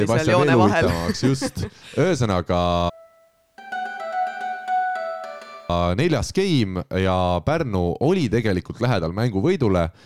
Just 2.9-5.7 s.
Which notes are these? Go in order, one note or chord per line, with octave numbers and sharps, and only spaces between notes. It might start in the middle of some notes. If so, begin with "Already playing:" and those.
Already playing: E5
G5
F#5
G5
E5
F#5
G5
F#5
F#5
E5
D5
D5